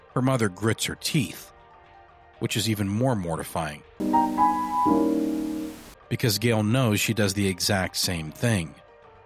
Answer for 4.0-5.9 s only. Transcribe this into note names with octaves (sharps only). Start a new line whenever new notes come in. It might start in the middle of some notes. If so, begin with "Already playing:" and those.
Already playing: G3 B3 D#4
G5 A#5
G#5 B5
D#3 G3 A#3 C#4 E4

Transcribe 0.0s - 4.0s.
her mother grits her teeth, which is even more mortifying